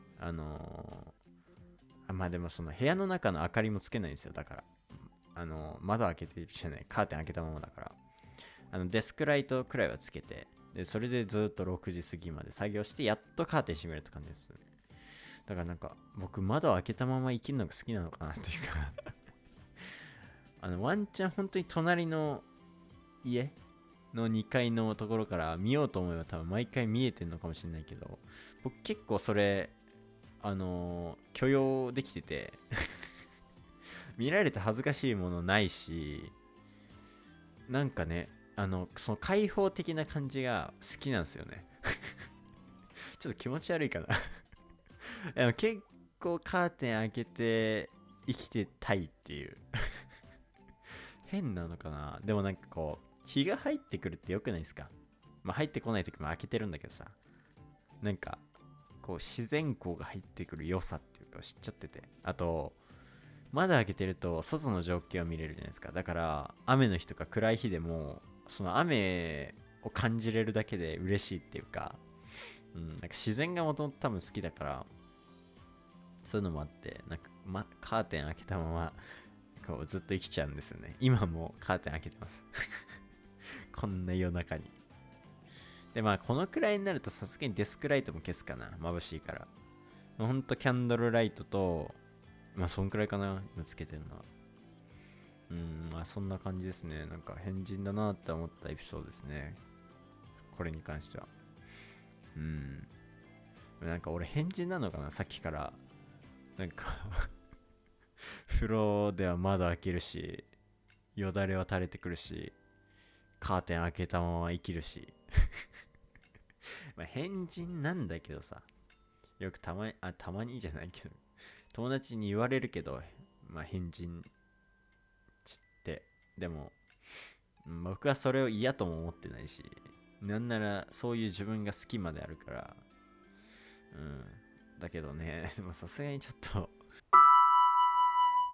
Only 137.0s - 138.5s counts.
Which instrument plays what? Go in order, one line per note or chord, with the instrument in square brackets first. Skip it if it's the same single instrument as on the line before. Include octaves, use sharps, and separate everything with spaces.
[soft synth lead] B5 [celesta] D6 E6